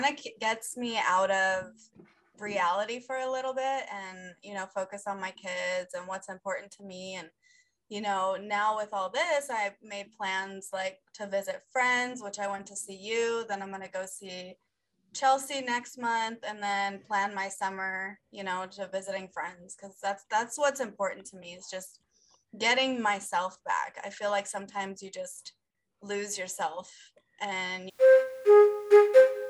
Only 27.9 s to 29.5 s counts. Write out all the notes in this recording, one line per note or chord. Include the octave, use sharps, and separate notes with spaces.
C5
G#4
G#4
C5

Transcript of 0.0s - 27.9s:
of gets me out of reality for a little bit and, you know, focus on my kids and what's important to me. And, you know, now with all this, I've made plans like to visit friends, which I went to see you. Then I'm going to go see Chelsea next month and then plan my summer, you know, to visiting friends because that's that's what's important to me is just getting myself back. I feel like sometimes you just lose yourself and